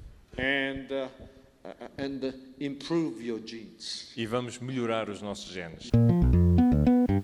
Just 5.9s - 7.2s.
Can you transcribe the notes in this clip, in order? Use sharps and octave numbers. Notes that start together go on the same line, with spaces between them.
A#2
F3
B1
F2
B3
D2
B3
G2